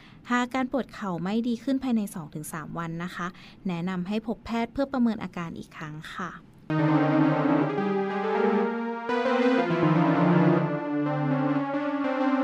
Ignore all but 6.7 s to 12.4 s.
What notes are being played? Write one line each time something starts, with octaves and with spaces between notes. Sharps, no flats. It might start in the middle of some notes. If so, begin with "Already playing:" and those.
Already playing: D#3 D#4
D3 D4
C4
C#4
C4
C#4
D#3 D#4
E3 E4
G4
G#4
G3 G4
G#3 G#4
A4
A#3 A#4
B3 B4
C4 C5
B3 B4
F3 F4
E3 E4
D#3 D#4
D4
C#4
D3 D4
C4
C#4
D4
C#4
D4
C#4
C4
C4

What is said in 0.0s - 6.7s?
หากอาการปวดเข่าไม่ดีขึ้นภายใน 2-3 วันนะคะ แนะนำให้พบแพทย์เพื่อประเมินอาการอีกครั้งค่ะ